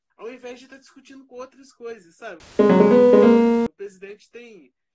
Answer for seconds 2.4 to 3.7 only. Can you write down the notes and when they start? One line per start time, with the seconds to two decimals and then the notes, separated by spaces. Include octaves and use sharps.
2.59 G#3
2.69 F#3
2.80 G#3
2.91 B3
3.13 G#3
3.22 A#3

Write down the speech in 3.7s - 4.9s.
O presidente tem.